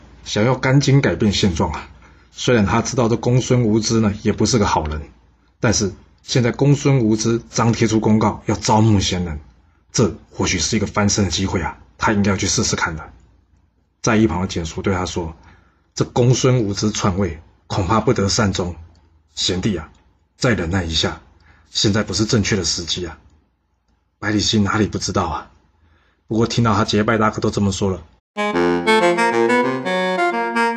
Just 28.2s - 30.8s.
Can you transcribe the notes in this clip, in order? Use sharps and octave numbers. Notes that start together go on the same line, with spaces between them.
G#3
F2
A3
F3
A#3
A#2
B3
C3
F#3
F4
A#3
A#3